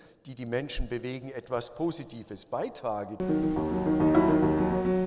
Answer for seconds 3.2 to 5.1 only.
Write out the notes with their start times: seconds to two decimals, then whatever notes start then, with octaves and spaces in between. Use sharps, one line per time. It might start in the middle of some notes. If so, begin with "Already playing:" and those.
Already playing: F#3
3.29 D#3
3.43 D#3
3.56 D#2
3.71 F#3
3.86 D#3
4.00 D#2 D#4
4.13 F#3 E4
4.28 D#3
4.42 D#2
4.57 F#3
4.71 F#3
4.85 F#3